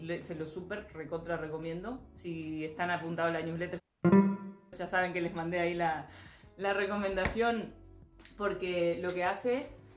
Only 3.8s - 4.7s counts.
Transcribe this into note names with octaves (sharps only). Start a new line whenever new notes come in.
F3
G3